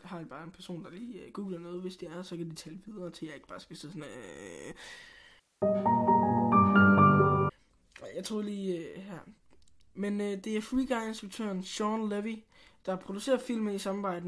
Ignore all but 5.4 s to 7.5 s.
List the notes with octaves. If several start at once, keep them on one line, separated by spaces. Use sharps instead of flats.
G3 D#5
A#2 A#5
G3 A#5
G#5
A#2
A#5
G2 D6
G2 F6
D3 D6
G3